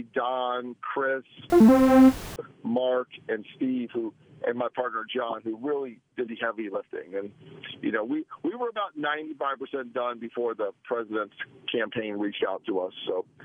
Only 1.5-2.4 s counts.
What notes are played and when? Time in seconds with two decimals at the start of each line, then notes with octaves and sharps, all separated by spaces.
1.52 F4
1.60 A3
1.68 C4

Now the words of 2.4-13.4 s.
Mark, and Steve, who and my partner John, who really did the heavy lifting. And you know, we we were about ninety five percent done before the president's campaign reached out to us. So